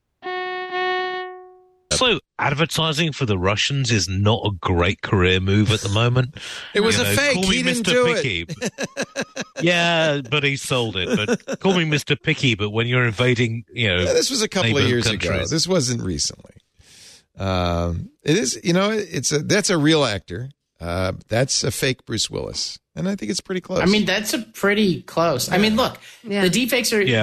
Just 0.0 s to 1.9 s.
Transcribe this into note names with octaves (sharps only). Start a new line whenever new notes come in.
F#4
F#4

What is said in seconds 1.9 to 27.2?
Also, advertising for the Russians is not a great career move at the moment. It was You a know, fake. Call me He didn't Mr. do it. Picky. yeah, but he sold it. But call me Mr. Picky. But when you're invading, you know, Yeah, this was a couple of years ago. This wasn't recently. Um, it is, you know, it's a that's a real actor. Uh, that's a fake Bruce Willis, and I think it's pretty close. I mean, that's a pretty close. I mean, look, Yeah. the deepfakes are Yeah.